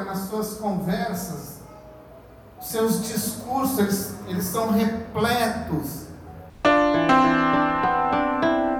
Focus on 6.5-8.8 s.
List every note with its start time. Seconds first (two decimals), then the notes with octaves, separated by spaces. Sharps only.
6.65 D4 F4
6.94 E3
7.09 C4
7.24 E3
7.53 D4
7.83 B3
8.13 D4
8.42 E4